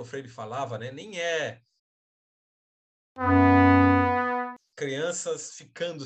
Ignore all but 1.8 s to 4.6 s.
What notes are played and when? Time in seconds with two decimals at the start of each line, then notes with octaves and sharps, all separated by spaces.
3.19 F#2 B3